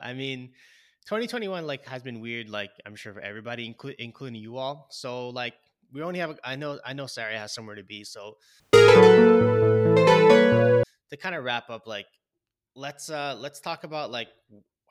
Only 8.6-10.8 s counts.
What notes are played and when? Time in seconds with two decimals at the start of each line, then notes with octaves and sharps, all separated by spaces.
8.73 A2 G#4 A#4
8.88 A4 B4
8.95 F#3
9.02 A4 B4
9.18 A#3
9.41 A2
9.62 A2
9.85 E3
9.97 C5
10.07 G3 A4 B4
10.30 A#3 B4 C#5
10.52 A#2